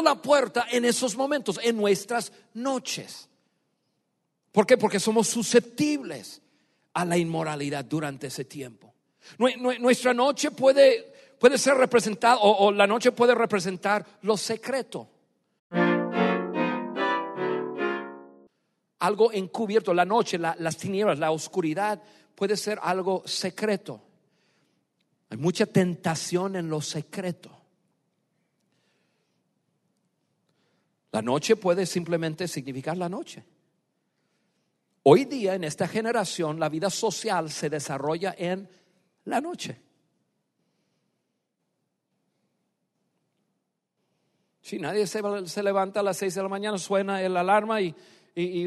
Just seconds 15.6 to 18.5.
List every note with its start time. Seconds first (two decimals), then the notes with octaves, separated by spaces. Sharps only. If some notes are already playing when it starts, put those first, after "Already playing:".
15.73 F3 A#3 D4 F4
16.14 F#3 A#3 C#4 F4 A4
16.54 F3 G#3 B3 D#4
16.95 C#4 E4 G4 B4 D5
17.36 D3 F#3 B3 E4
17.77 G#3 C#4 F4 A#4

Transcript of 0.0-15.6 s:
la puerta en esos momentos, en nuestras noches. ¿Por qué? Porque somos susceptibles a la inmoralidad durante ese tiempo. Nuestra noche puede, puede ser representada, o, la noche puede representar lo secreto,